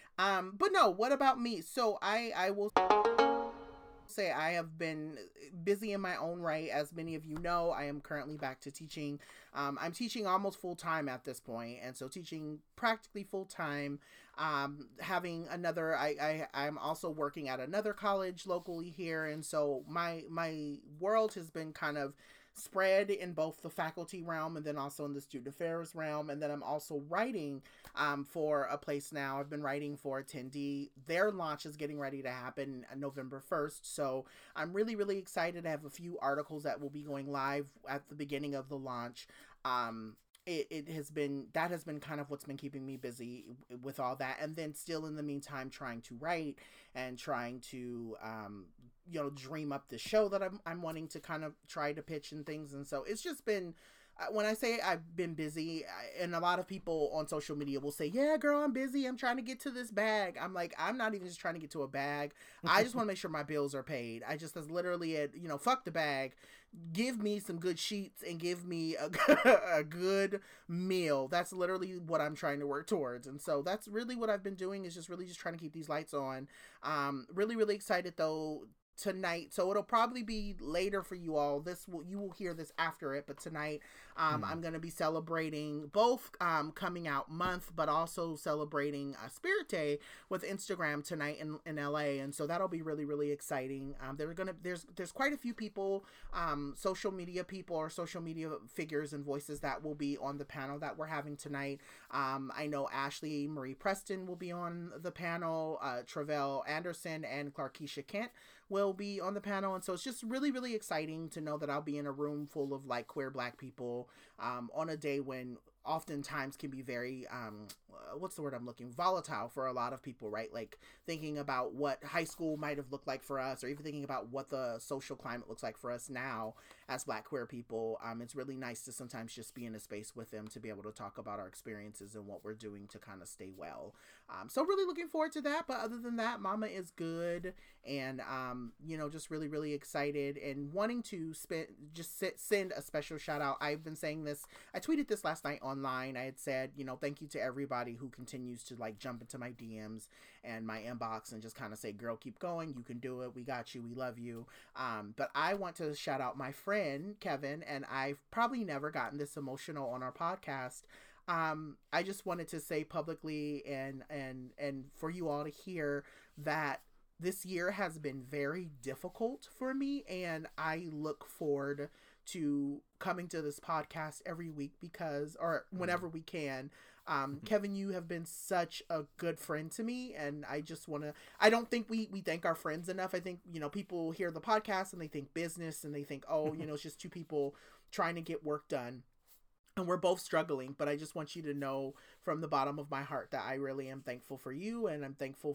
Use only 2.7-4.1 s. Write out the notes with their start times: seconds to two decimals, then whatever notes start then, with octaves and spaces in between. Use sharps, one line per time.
2.77 F#3
2.90 G#3
3.05 A#3
3.18 A#3 C#4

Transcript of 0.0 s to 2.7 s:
Um, but no, what about me? So I I will